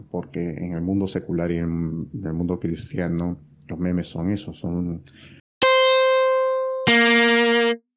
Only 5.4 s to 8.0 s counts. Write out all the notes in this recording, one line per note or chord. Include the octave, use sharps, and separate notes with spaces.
C5
A#3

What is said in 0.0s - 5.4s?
porque en el mundo secular y en, el mundo cristiano los memes son eso, son,